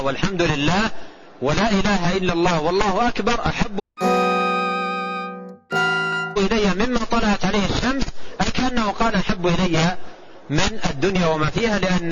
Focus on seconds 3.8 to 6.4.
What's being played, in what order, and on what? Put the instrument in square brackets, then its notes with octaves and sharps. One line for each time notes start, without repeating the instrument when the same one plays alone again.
[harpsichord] F#3 G#3 B3 [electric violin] G5 D#6
[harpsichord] A1 F#5 [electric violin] B5 F6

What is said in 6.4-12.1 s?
إلي مما طلعت عليه الشمس أي كأنه قال أحب إلي من الدنيا وما فيها لأن